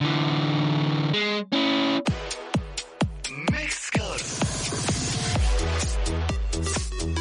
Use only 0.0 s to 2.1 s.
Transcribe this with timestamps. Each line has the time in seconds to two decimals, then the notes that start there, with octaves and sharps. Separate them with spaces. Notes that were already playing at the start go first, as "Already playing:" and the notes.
0.01 D3 E3
1.13 G#3
1.53 C#4 E4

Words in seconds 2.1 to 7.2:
Mix Cars